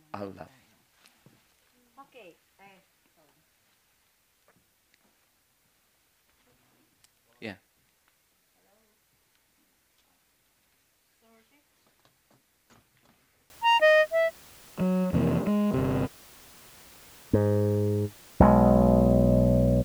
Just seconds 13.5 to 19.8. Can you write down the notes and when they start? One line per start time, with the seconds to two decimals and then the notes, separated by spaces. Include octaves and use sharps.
13.63 A#5
13.81 D#5
14.12 E5
14.80 F#3
15.13 F2 C3 E3 A#3
15.47 G#3
15.74 G1 C3
17.33 G#2
18.40 B1 B2 G#3